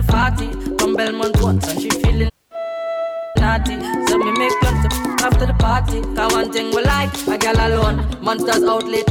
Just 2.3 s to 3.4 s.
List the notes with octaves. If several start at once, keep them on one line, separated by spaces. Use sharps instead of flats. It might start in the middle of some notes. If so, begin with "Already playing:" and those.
E5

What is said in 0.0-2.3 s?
party. From Belmont once and she feeling